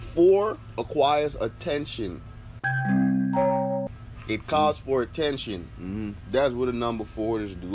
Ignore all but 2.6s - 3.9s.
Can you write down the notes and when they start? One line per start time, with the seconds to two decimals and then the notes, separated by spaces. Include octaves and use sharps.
2.64 C3 G5 G6 G#6
2.85 G3 C4
3.33 C#5 G5 A#5